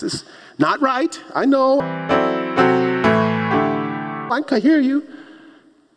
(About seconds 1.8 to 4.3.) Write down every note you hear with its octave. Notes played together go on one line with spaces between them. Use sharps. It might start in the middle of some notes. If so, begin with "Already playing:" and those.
Already playing: E3 G3 C4
F#3 C4 E4 A4 D5
C3 F#3 C4 F#4 A4
A2 E3 A3
D3 A3 E4 G4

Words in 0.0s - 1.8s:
It's not right. I know.